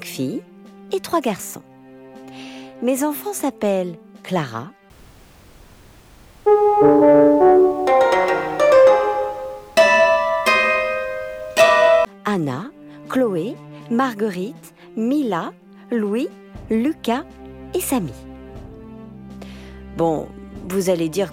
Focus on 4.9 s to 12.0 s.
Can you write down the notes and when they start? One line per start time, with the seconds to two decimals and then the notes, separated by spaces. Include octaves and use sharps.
6.46 G#4
6.81 D3
7.01 D4
7.40 F#4
7.87 C4
8.01 A#4
8.12 F#3
8.28 D#3
8.60 D5
8.72 C5
8.87 G#4
9.77 D5 E5 B5
10.46 C5 D#5
11.57 B4 D#5 E5 D6